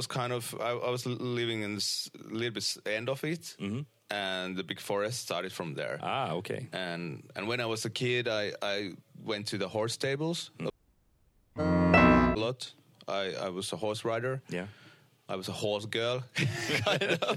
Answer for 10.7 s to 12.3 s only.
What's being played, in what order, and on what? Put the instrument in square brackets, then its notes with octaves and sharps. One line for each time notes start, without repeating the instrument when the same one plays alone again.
[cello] F2 [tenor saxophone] D#3
[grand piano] B1 E7 [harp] E5